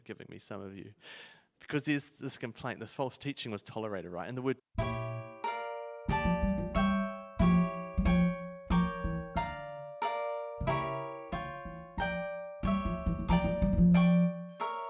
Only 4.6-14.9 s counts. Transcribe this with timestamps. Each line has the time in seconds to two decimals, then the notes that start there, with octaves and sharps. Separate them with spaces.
4.78 A#2 E4 G4 C#5
5.44 A#4 D5 F5
6.08 D3 G4 D5 A5
6.25 F3
6.42 G3
6.58 F3
6.75 G3 C#5 E5 G5
7.39 F3 E4 G4 C#5
7.98 G3
8.05 F3 C#5 G5 C#6
8.70 F3 A#4 C#5 G5 D6
9.04 E3
9.36 D3 D5 F5 A#5
10.02 A#4 D5 F5
10.61 D3
10.67 C#3 E4 G4 A#4 C#5
11.32 D3 F4 C#5 G5
11.65 E3
11.97 F3 D5 G5 A#5
12.63 G3 G4 C#5 E5
12.85 F3
13.06 E3
13.19 E3
13.28 F3 D5 G5 A#5 D6
13.44 F3
13.62 G3
13.73 E3
13.78 F3
13.94 D5 G5 C#6
14.60 A#4 C#5 E5